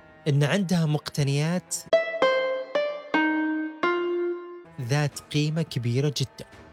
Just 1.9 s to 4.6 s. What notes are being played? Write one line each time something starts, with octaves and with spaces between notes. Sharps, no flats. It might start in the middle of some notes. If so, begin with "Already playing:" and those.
E5
C5
D5
D#4
F4